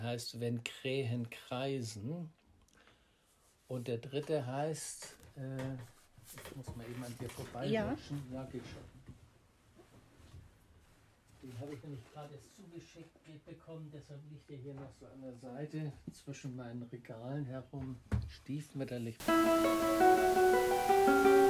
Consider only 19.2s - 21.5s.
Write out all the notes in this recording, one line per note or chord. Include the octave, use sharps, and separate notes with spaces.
E4
E4
C#5
E4
F#4
F#4
F#4
B4
G5
G4
C#4
G4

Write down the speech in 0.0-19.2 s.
heißt Wenn Krähen kreisen. Und der dritte heißt, äh, ich muss mal eben an dir vorbeilutschen. Ja. ja, geht schon. Den habe ich nämlich gerade zugeschickt bekommen, deshalb liegt er hier noch so an der Seite zwischen meinen Regalen herum, stiefmütterlich